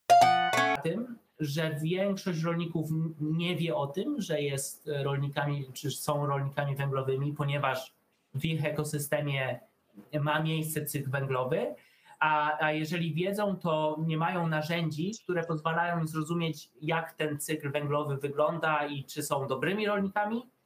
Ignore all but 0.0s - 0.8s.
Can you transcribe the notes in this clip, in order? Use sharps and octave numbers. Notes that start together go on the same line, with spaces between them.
F5
F3 F#5
A3 C#4